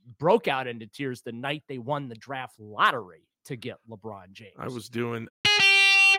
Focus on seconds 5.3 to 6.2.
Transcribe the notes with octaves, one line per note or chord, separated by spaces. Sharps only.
G#4
G4